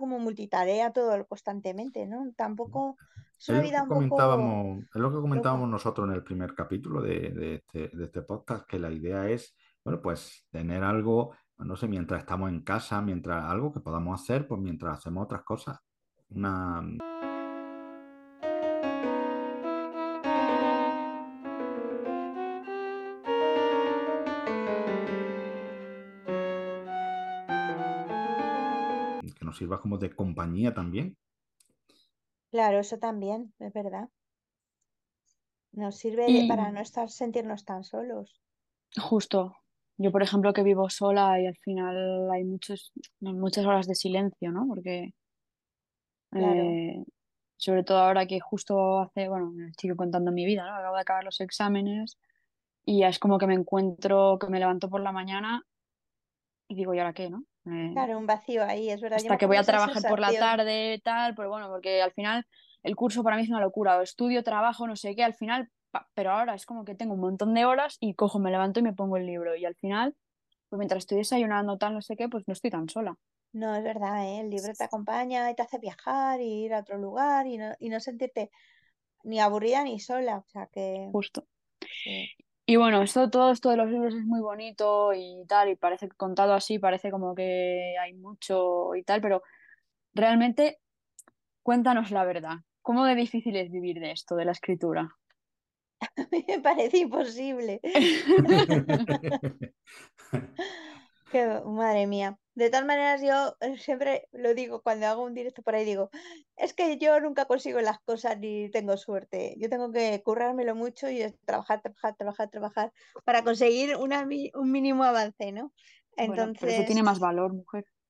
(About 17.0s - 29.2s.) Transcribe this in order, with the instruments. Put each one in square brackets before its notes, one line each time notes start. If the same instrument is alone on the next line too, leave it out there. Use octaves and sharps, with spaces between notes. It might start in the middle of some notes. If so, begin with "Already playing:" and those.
Already playing: [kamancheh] E4
[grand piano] C#4
[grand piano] D#4 [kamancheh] F4
[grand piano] D#4
C#4
[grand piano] B3 [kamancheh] D#4
[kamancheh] E4
E4
[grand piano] C#4 [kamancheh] D#4
[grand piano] C4
B3
C4
[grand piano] C#4 [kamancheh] E4
[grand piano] B3
A#3
B3
[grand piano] C4 [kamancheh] F4
[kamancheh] F#4
G4
[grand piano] C#4 [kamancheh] A#4
[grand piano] D#4
D4
C#4
D4
D#4
D4
[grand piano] A3 [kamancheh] B4
[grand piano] G#3
G3
[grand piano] G3 [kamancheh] C5
[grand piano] F#3 [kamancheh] C#5
[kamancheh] F#5
[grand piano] F3 [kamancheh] G5
[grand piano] E3
[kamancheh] F#5
[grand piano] A3 [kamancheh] G#5
[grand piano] A#3
D4
C4
A#3
B3